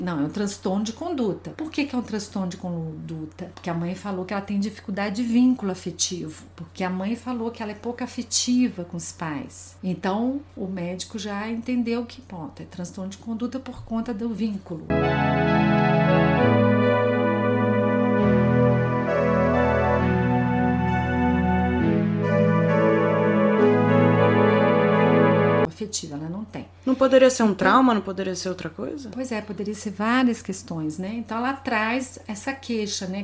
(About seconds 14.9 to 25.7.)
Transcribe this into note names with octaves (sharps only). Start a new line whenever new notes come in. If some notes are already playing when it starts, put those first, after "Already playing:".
Already playing: E2 C#3 E3 G#3 E5 G#5
F#5 A5
E5 G#5
E5 G#5
C#5 E5
A2 G#3 B3 B4 D5
B4 D5
E2 B2 G#3 B3
C#5 E5
F#5 A5
E2 B2 F#3 B3
F#5 A5
A2 E3 G#3
B4 D5
A4 C#5
A2 E3 G#3 B3 G#4 B4
A4 C#5
B4 D5
B4 D5
G#4 B4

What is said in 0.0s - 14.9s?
Não, é um transtorno de conduta. Por que, que é um transtorno de conduta? Porque a mãe falou que ela tem dificuldade de vínculo afetivo. Porque a mãe falou que ela é pouco afetiva com os pais. Então, o médico já entendeu que, ponto, é transtorno de conduta por conta do vínculo